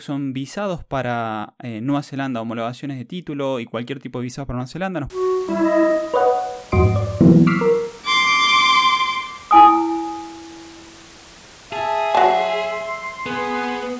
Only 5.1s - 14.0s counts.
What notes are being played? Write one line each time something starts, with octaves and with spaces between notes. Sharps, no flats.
F#4
G3 E4
D#5
B4 C#5 D#5 F#5
F2 G#2 F#4 D#5 C6 D7
D5
E3 F#3 G3 A#3 B3 E4
C#6 D6 E6 F6 B6 C7
A#4
C6 D6
E4 G#5 D#6
G#4 E5 A5
F#3 A5 C6
B3 G#4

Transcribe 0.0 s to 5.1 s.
son visados para Nueva Zelanda, homologaciones de título y cualquier tipo de visados para Nueva Zelanda, nos